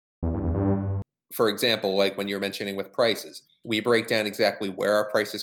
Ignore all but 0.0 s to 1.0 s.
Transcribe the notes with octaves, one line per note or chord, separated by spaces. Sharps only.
E2
G2
E2
G2